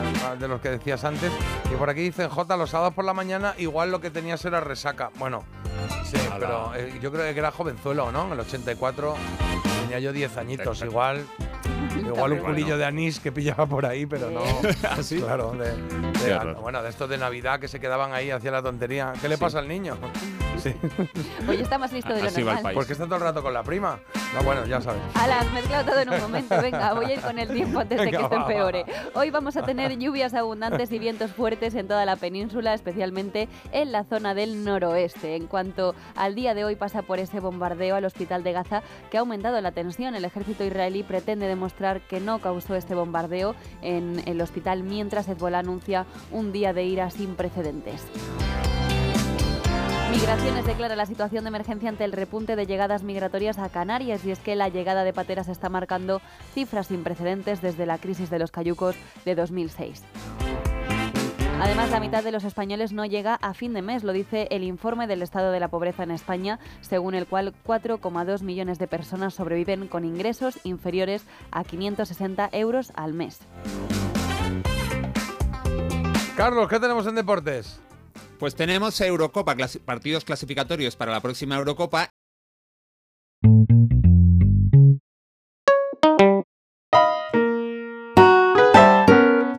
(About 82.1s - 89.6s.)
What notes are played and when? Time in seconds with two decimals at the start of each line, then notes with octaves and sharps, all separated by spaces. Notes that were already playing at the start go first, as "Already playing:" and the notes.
83.44 A2
83.69 A#2
83.91 B1
84.04 F2
84.41 G1
84.73 C#3
85.68 C#5
86.03 D#4
86.19 G3
86.93 D#5 F5 B5
87.34 A#3
88.17 F#4 A#5
88.55 G#4 B4
88.74 G3 C5 E5 A5
89.08 B3 C#4 A#4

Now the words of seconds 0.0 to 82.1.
de los que decías antes. Y por aquí dicen, J, los sábados por la mañana, igual lo que tenías era resaca. Bueno, sí, pero eh, yo creo que era jovenzuelo, ¿no? En el 84 tenía yo 10 añitos, igual. Igual un culillo de anís que pillaba por ahí, pero no. ¿Sí? Claro, de, bueno, de estos de Navidad que se quedaban ahí, hacía la tontería. ¿Qué le pasa al niño? Hoy está más listo de lo normal. Porque está todo el rato con la prima. No, bueno, ya sabes. Ala, has mezclado todo en un momento. Venga, voy a ir con el tiempo antes de que esto empeore. va. Hoy vamos a tener lluvias abundantes y vientos fuertes en toda la península, especialmente en la zona del noroeste. En cuanto al día de hoy pasa por ese bombardeo al hospital de Gaza que ha aumentado la tensión. El ejército israelí pretende demostrar que no causó este bombardeo en el hospital mientras Hezbollah anuncia un día de ira sin precedentes. Migraciones declara la situación de emergencia ante el repunte de llegadas migratorias a Canarias y es que la llegada de pateras está marcando cifras sin precedentes desde la crisis de los cayucos de 2006. Además, la mitad de los españoles no llega a fin de mes, lo dice el informe del estado de la pobreza en España, según el cual 4,2 millones de personas sobreviven con ingresos inferiores a 560 euros al mes. Carlos, ¿qué tenemos en deportes? Pues tenemos Eurocopa, partidos clasificatorios para la próxima Eurocopa.